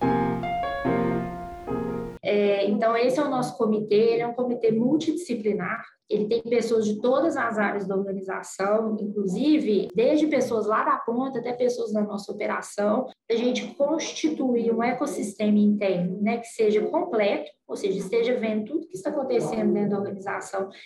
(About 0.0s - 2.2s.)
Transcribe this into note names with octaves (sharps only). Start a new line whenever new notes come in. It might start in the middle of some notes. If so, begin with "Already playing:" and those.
C3 F3 A#3 G#5
F5
C#5
C3 F3 A#3 F4
F4
C3 F3 A#3 G#4
A#4